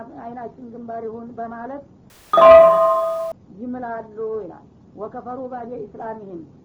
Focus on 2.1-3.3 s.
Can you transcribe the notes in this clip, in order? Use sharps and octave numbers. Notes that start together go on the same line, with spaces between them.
E5 C6 D#6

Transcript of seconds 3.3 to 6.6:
ይምላሉ ይላል። ወከፈሩ ባደ ኢስላሚህም